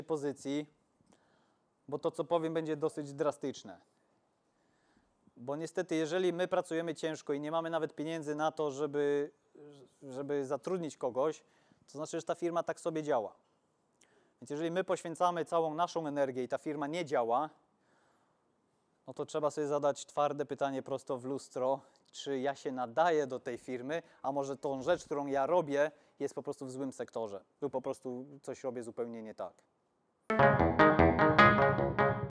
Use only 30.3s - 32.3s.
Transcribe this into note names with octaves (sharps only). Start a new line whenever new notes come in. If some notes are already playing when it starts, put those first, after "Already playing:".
Already playing: A3 A4
C#3 G#3
E2
D#3 G#3
E2
D#3 G#3
C#2 G#3 G#4
C#3 G#3
C#2
C#3 G#3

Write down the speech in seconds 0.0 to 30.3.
pozycji, bo to, co powiem, będzie dosyć drastyczne. Bo niestety, jeżeli my pracujemy ciężko i nie mamy nawet pieniędzy na to, żeby, żeby zatrudnić kogoś, to znaczy, że ta firma tak sobie działa. Więc jeżeli my poświęcamy całą naszą energię i ta firma nie działa, no to trzeba sobie zadać twarde pytanie prosto w lustro, czy ja się nadaję do tej firmy, a może tą rzecz, którą ja robię, jest po prostu w złym sektorze lub po prostu coś robię zupełnie nie tak.